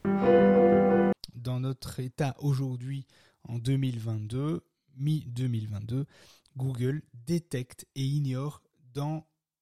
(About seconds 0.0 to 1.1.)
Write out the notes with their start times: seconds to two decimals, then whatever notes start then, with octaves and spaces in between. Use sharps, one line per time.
0.05 G3
0.22 B3 F4 B4
0.38 G3
0.56 B3 F4 B4
0.72 G3
0.88 B3 F4 B4